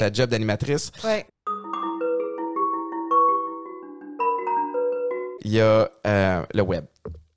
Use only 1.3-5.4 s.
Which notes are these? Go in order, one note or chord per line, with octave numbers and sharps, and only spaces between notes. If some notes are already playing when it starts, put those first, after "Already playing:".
G#4 D#6
E4
D6
E4
B4
G#4
E4
G4
E4
E4
B4 C#6
G4
E4
F#4
D4
D4
A#4 B5
F#4
A#5
D4
B4
B4
F#4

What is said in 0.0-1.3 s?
ta job d'animatrice, Ouais.